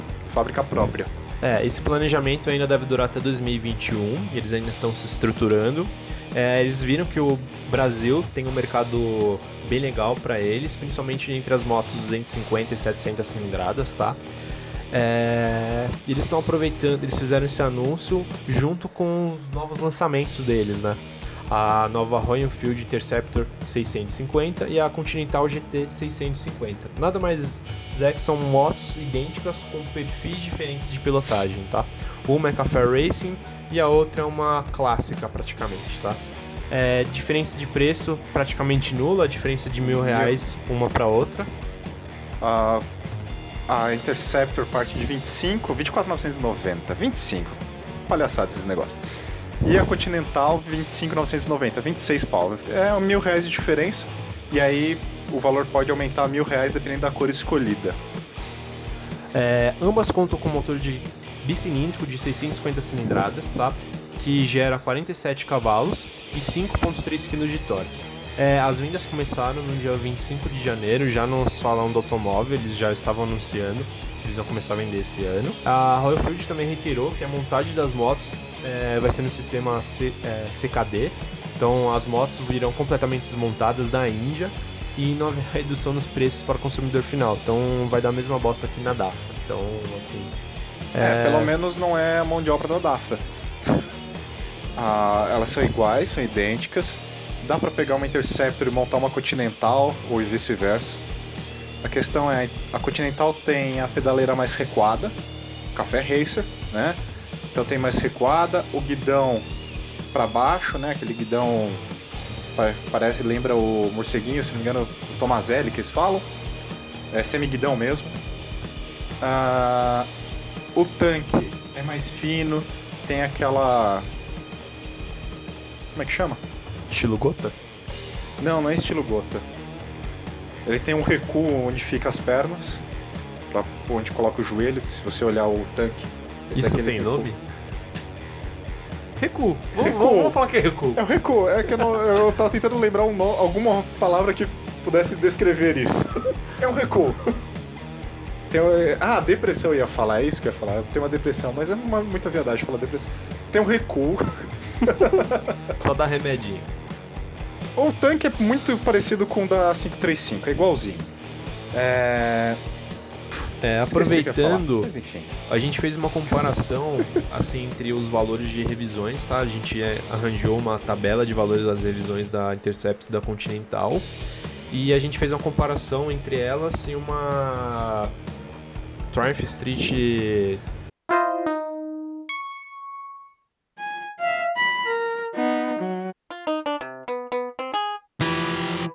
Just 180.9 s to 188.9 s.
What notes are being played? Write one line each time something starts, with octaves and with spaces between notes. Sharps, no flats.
E4 F4 C5 D#5
D#4
C#6
G#5
E5 F5
B5
A#4
B3 D#4
F#3
F4
D#4
D4
C3
B3
B3
C4
G#4
E3 F3 G4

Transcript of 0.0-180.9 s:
Fábrica própria. É, esse planejamento ainda deve durar até 2021, eles ainda estão se estruturando. É, eles viram que o Brasil tem um mercado bem legal para eles, principalmente entre as motos 250 e 700 cilindradas, tá? É, eles estão aproveitando, eles fizeram esse anúncio junto com os novos lançamentos deles, né? A nova Royal Field Interceptor 650 e a Continental GT 650. Nada mais é que são motos idênticas com perfis diferentes de pilotagem, tá? Uma é Café Racing e a outra é uma clássica praticamente, tá? É, diferença de preço praticamente nula, a diferença de mil reais uma para outra. Uh, a Interceptor parte de 25, 24,990. 25. Palhaçada esses negócios. E a Continental, 25,990. 26 pau. É mil reais de diferença. E aí o valor pode aumentar mil reais dependendo da cor escolhida. É, ambas contam com motor de bicilíndrico de 650 cilindradas, tá? Que gera 47 cavalos e 5.3 kg de torque. É, as vendas começaram no dia 25 de janeiro, já no salão do automóvel, eles já estavam anunciando que eles vão começar a vender esse ano. A Royal Field também reiterou que a montagem das motos é, vai ser no sistema C, é, CKD, então as motos virão completamente desmontadas da Índia e não haverá redução nos preços para o consumidor final, então vai dar a mesma bosta aqui na DAFRA. Então, assim. É, é pelo menos não é a mão de obra da DAFRA. ah, elas são iguais, são idênticas dá para pegar uma Interceptor e montar uma Continental ou vice-versa. A questão é, a Continental tem a pedaleira mais recuada, Café Racer, né? Então tem mais recuada, o guidão para baixo, né? Aquele guidão parece lembra o morceguinho, se não me engano, o Tomazelli que eles falam. É semi-guidão mesmo. Ah, o tanque é mais fino, tem aquela como é que chama? Estilo gota? Não, não é estilo gota. Ele tem um recuo onde fica as pernas, pra onde coloca os joelhos. Se você olhar o tanque. Isso tem recuo. nome? Recuo. Vamos, recuo. vamos falar que é recuo. É o recuo. É que eu, não, eu tava tentando lembrar um no, alguma palavra que pudesse descrever isso. É um recuo. Tem, ah, depressão eu ia falar, é isso que eu ia falar. Tem uma depressão, mas é uma, muita viadagem falar depressão. Tem um recuo. Só dá remedinho. O tanque é muito parecido com o da 535, é igualzinho. É. É, aproveitando, Mas, a gente fez uma comparação assim entre os valores de revisões, tá? A gente é, arranjou uma tabela de valores das revisões da Intercept e da Continental e a gente fez uma comparação entre elas e uma Triumph Street